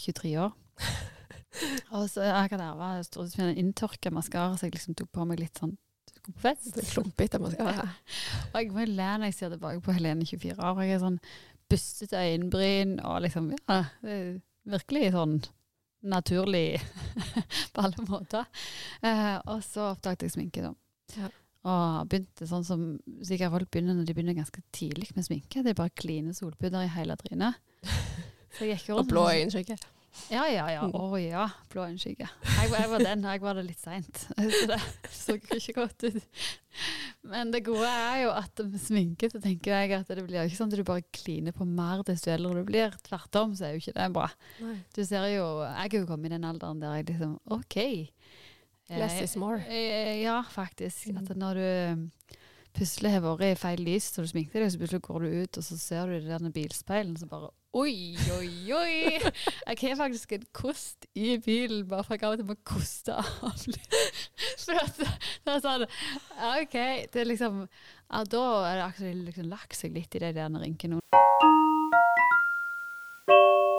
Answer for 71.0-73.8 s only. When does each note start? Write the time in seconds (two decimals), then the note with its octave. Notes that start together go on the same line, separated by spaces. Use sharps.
71.13 C#5 F#5 G#5 A#5 C#6
71.40 D#4 A#5 D#6 F7
71.92 F5 A#5 F6
72.17 B5 B6
72.31 F6
73.28 G4 D5 F5 C#6 E7 G7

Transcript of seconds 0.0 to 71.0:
23 år. Og så jeg hadde arva en inntørka maskara, så jeg liksom tok på meg litt sånn på fest. Klumpete maskara. Og jeg må le når jeg ser tilbake på Helene 24 år. og Jeg er sånn bustete øyenbryn og liksom Ja, virkelig sånn naturlig på alle måter. Eh, og så oppdaget jeg sminke, da. Ja. Og begynte sånn som sikkert folk begynner når de begynner ganske tidlig med sminke. Det er bare kline solpudder i hele trynet. Så jeg gikk Og blå øyenskygge. Ja, ja, ja. Å ja. Blå øyenskygge. Jeg, jeg var den, jeg var det litt seint. Så det så ikke godt ut. Men det gode er jo at med sminke så tenker jeg at det blir ikke sånn at du bare kliner på mer desto eldre du blir. Tvert om så er jo ikke det bra. Du ser jo Jeg er jo kommet i den alderen der jeg liksom OK. Less Eh, is more. eh, Ja, faktisk. Mm. At når du plutselig har vært i feil lys når du sminker deg, så plutselig går du ut, og så ser du det der med bilspeilen, så bare Oi, oi, oi! Jeg har faktisk en kost i bilen, bare for jeg av og til må koste av litt. For at det er sånn OK, det er liksom ja, Da er det akkurat liksom lagt seg litt i de der rynkene